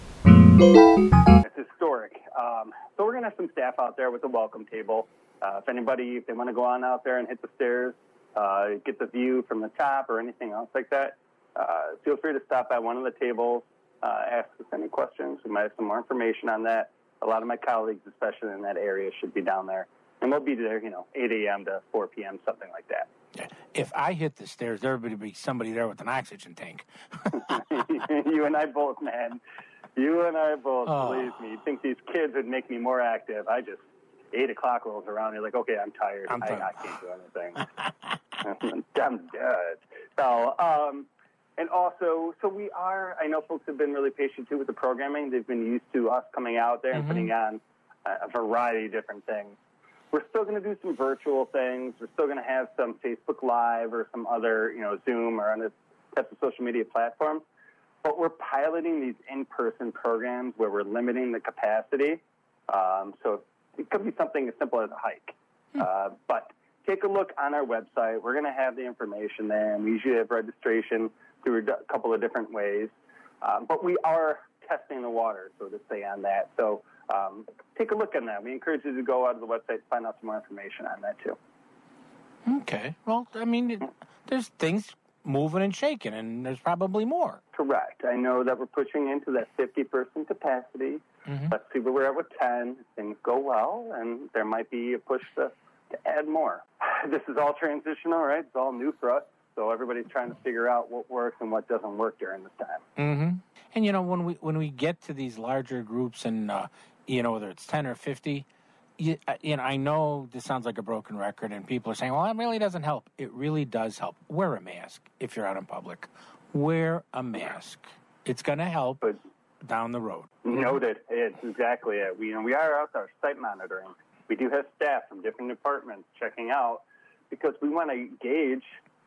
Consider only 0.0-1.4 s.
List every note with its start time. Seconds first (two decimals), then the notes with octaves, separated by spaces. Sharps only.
0.25 F#2 A#2 F3 G#3 A3 B3
0.58 G3 F4 B4 C5
0.74 E4 A4 F5 G5 B5
0.97 G#3 F#4
1.12 D#2 C3 F3 G#5 D#6
1.26 E2 G3 A3 F#4 F5 G#5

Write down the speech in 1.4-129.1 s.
It's historic. Um, so we're gonna have some staff out there with a welcome table. Uh, if anybody, if they want to go on out there and hit the stairs, uh, get the view from the top or anything else like that, uh, feel free to stop by one of the tables, uh, ask us any questions. We might have some more information on that. A lot of my colleagues, especially in that area, should be down there, and we'll be there. You know, 8 a.m. to 4 p.m. something like that. If I hit the stairs, there would be somebody there with an oxygen tank. you and I both, man. You and I both. Oh. Believe me. You think these kids would make me more active? I just eight o'clock rolls around. You're like, okay, I'm tired. I'm I, tired. I can't do anything. I'm dead. So, um, and also, so we are. I know folks have been really patient too with the programming. They've been used to us coming out there and Mhm. putting on a a variety of different things. We're still going to do some virtual things. We're still going to have some Facebook Live or some other, you know, Zoom or other types of social media platforms. But we're piloting these in-person programs where we're limiting the capacity. Um, so it could be something as simple as a hike. Uh, but take a look on our website. We're going to have the information there, and we usually have registration through a d- couple of different ways. Um, but we are testing the water, so to say, on that. So um, take a look on that. We encourage you to go out to the website to find out some more information on that too. Okay. Well, I mean, it, there's things moving and shaking, and there's probably more. Correct. I know that we're pushing into that 50 person capacity. Mhm. Let's see where we're at with 10. Things go well, and there might be a push to, to add more. This is all transitional, right? It's all new for us. So everybody's trying to figure out what works and what doesn't work during this time. Mm-hmm. And you know, when we when we get to these larger groups, and uh, you know, whether it's ten or fifty, you, uh, you know, I know this sounds like a broken record, and people are saying, "Well, it really doesn't help." It really does help. Wear a mask if you're out in public. Wear a mask. It's going to help but down the road. Noted. It's exactly it. We, you know, we are out there site monitoring. We do have staff from different departments checking out because we want to gauge